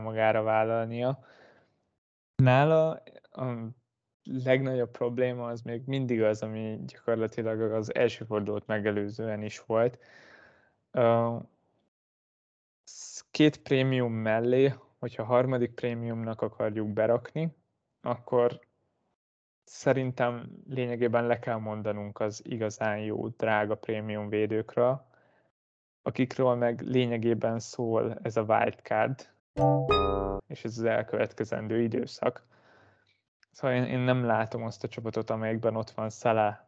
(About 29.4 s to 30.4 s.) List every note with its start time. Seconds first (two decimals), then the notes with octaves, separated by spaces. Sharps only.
29.57 C#3 D4 B4 E5 G5
29.89 D#1 G2 G#4 D#6